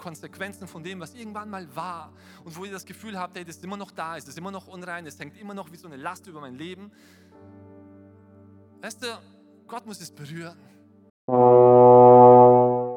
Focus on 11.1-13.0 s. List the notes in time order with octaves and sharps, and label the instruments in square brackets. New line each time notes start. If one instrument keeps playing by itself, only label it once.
[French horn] B2